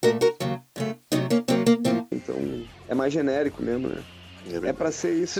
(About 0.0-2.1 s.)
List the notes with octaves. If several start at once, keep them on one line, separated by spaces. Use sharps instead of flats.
A#2 A3 F#4 A#4
F#4 A#4
D#2 C#3 F#3
F#2 C#3 A3
C3 F#3 A3 C4 D#4
A#3 C#4
C3 F#3 A#3 C4
A#3
A2 F3 A#3 C4